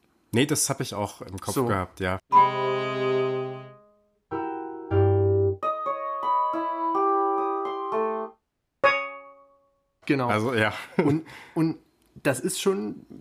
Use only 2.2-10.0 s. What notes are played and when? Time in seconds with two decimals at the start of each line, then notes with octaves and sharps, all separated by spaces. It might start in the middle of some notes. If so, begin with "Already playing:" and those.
2.32 C3 G#3 G5 B5
4.31 E4 F#4 A#4 G5 E6
4.90 G2 E4 D5 F5 G5
5.63 D#5
5.86 C#5
6.23 B5
6.53 E4
6.95 G4
7.38 D#6
7.65 C6
7.92 A3
8.84 C#5 D#6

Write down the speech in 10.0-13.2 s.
Genau. Also, ja. Und, und das ist schon